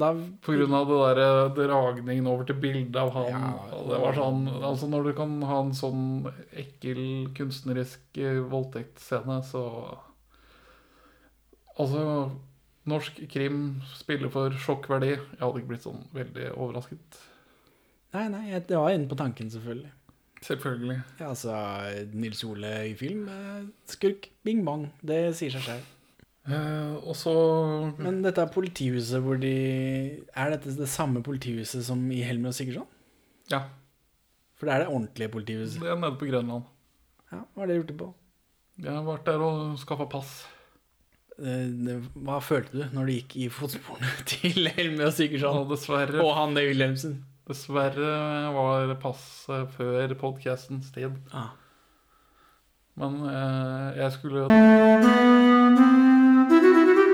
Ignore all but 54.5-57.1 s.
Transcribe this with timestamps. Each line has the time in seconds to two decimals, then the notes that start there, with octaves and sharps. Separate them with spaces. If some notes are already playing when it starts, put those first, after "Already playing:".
Already playing: A3
55.02 B3
55.76 C4
56.49 E4
56.62 F#4
56.74 E4
56.86 F#4
56.95 G4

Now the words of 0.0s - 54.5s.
da På grunn av det der dragningen over til bildet av han. Ja. det var sånn, altså Når du kan ha en sånn ekkel kunstnerisk voldtektsscene, så Altså Norsk krim spiller for sjokkverdi. Jeg hadde ikke blitt sånn veldig overrasket. Nei, nei, jeg, det var inne på tanken, selvfølgelig. Selvfølgelig. Ja, altså Nils Ole i film, eh, skurk, bing bong. Det sier seg selv. Uh, og så Men dette er politihuset hvor de Er dette det samme politihuset som i Helmer og Sigurdsson? Ja. For det er det ordentlige politihuset. Det er nede på Grønland. Ja, Hva har dere gjort det på? Jeg har vært der og skaffa pass. Uh, det- Hva følte du når du gikk i fotsporene til Helmer og Sigurdsson? Og dessverre Og Hanne Wilhelmsen? Dessverre var passet før podcastens tid. Ah. Men eh, jeg skulle